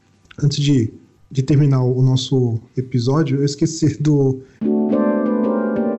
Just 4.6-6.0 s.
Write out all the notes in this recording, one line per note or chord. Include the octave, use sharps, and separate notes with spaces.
A3 C4 D4 F#4
G#3 B3 D4 A4 C5 D5
A3 B4
C#4 G4 A#4 C5
A#3 G4 D5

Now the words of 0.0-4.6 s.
antes de, de terminar o nosso episódio, eu esqueci do,